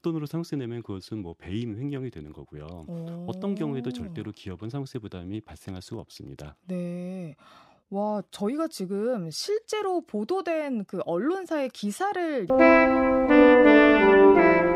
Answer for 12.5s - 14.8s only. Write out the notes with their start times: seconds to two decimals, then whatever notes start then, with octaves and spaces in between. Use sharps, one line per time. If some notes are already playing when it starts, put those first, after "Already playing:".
Already playing: C4
12.59 E4
13.28 B3 D4
13.64 A3 D4
13.99 G3
14.35 F3 E4 F4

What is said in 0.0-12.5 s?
돈으로 상속세 내면 그것은 뭐 배임 횡령이 되는 거고요. 오. 어떤 경우에도 절대로 기업은 상속세 부담이 발생할 수가 없습니다. 네. 와, 저희가 지금 실제로 보도된 그 언론사의 기사를